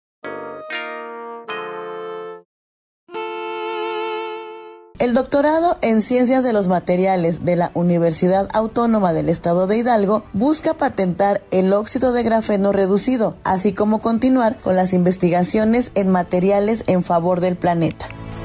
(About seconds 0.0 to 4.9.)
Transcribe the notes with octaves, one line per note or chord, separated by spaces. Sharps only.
G1 A#3 C#4 D#5
A#3 D#4 F4 A#4
D3 F3 G#3 A4 D#5
F4 A4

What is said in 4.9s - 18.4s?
El doctorado en Ciencias de los Materiales de la Universidad Autónoma del Estado de Hidalgo busca patentar el óxido de grafeno reducido, así como continuar con las investigaciones en materiales en favor del planeta.